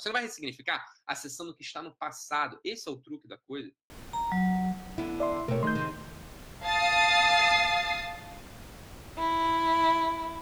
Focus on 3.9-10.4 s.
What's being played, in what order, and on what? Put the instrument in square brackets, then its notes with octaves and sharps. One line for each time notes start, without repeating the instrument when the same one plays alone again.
[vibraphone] A#5
F#3
[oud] D3 B3 [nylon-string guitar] E4
[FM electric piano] D5 E5 C6
[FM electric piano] B2 [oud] A3 G4 [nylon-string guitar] A#4 C#5
[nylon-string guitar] D#3 G#3 [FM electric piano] C6 G6
[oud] C3
[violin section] F5 A5 D#6 A6 C7
[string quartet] E4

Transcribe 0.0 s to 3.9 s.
Você não vai ressignificar acessando o que está no passado. Esse é o truque da coisa.